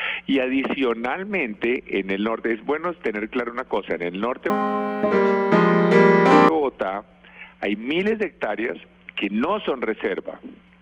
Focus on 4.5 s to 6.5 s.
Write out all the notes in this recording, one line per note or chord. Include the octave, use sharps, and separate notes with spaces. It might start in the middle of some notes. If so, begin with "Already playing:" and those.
Already playing: G#3 C4
G#3
G3 A#3
F3 G#3
G3 A#3
C4
A#3 D4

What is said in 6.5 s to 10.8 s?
Bogotá hay miles de hectáreas que no son reserva,